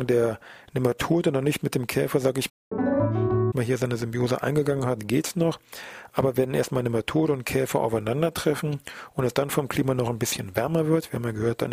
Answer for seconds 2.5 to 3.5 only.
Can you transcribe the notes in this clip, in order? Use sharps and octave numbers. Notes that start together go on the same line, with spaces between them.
A3
B3
C#4
D4
A2 E4
F#4
A2 F#4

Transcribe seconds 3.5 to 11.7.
mal, hier seine Symbiose eingegangen hat, geht's noch. Aber wenn erstmal Nematode und Käfer aufeinandertreffen und es dann vom Klima noch ein bisschen wärmer wird, wir haben ja gehört, dann